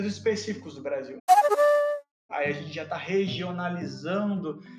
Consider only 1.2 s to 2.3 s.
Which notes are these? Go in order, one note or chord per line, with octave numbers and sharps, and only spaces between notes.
F#5
G#5
D5
G#4
D5